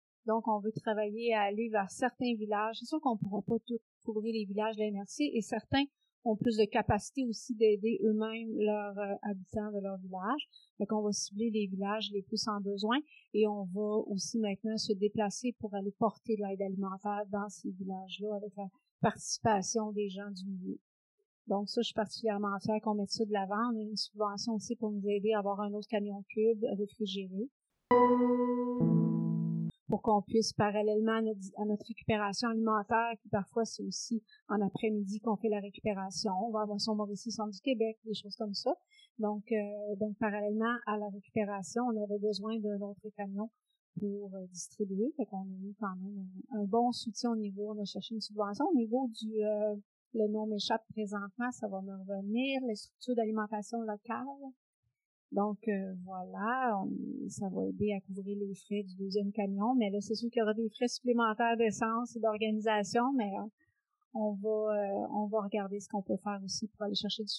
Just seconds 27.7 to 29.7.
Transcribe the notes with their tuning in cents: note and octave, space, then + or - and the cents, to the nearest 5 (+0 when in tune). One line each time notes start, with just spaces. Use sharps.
B3 +0 B4 -35 B5 +0
E3 +0 A3 +10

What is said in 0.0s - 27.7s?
Donc, on veut travailler à aller vers certains villages. C'est sûr qu'on ne pourra pas tout couvrir les villages de et certains ont plus de capacité aussi d'aider eux-mêmes leurs euh, habitants de leur village. Donc, on va cibler les villages les plus en besoin et on va aussi maintenant se déplacer pour aller porter de l'aide alimentaire dans ces villages-là avec la participation des gens du milieu. Donc ça, je suis particulièrement fière qu'on mette ça de l'avant. On a une subvention aussi pour nous aider à avoir un autre camion cube réfrigéré